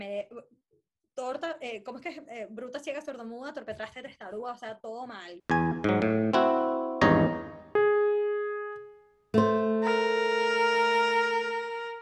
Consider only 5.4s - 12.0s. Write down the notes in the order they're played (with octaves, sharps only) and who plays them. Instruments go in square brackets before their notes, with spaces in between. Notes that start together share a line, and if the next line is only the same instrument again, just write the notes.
[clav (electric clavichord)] E2 G#5
G#2 F#3
A2
C4 E4 F#4
G#1 E2 G2 D#4 C#5 A#5
[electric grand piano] G#4
[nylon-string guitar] A3 C5
[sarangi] A#4